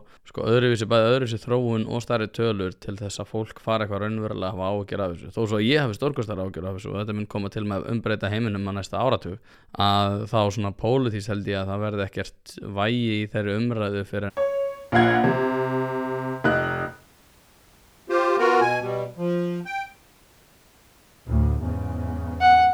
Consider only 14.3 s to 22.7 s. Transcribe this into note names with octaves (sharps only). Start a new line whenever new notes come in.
C#5
A#1 F4 F5 F#5 G#6
C3
F1 D#4 F#6
F4 G4 C5
B3 F4 F#4 A#4
B2 G#5
B2 G3
F3
G5
D2 A2
E2 G#2 C#3
F#5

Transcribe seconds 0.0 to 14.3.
sko öðruvísi bæði öðruvísi þróun og starri tölur til þess að fólk fara eitthvað raunverulega að hafa ágjör af þessu. Þó svo ég hafi stórkostar ágjör af þessu og þetta mun koma til með að umbreyta heiminum á næsta áratug að þá svona pólitís held ég að það verði ekkert vægi í þeirri umræðu fyrir